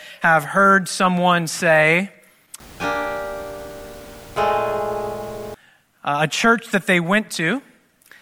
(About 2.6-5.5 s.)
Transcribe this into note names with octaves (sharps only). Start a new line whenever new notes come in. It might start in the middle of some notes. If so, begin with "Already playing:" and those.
A#3 D4 G4 G#5
A#2 G#3 A3 G#4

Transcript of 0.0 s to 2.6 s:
have heard someone say,